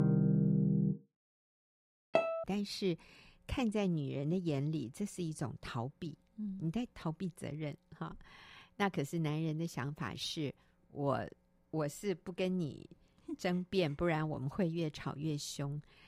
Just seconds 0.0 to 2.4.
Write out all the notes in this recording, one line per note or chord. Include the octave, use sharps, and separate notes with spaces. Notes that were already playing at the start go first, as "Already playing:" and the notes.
Already playing: C2 D#3
E5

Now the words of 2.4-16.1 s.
但是，看在女人的眼里，这是一种逃避，嗯，你在逃避责任哈。那可是男人的想法是，我我是不跟你。争辩，不然我们会越吵越凶。